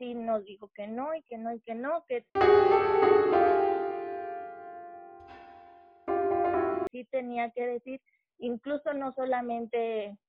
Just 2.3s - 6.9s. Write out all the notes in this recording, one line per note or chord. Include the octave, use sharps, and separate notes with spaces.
G4
F#4 G#4
G4 A4
F#4 G#4
F4 G4
F4 G4
F4 G4
F4
E4 F#4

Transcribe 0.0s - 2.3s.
sí nos dijo que no y que no y que no, que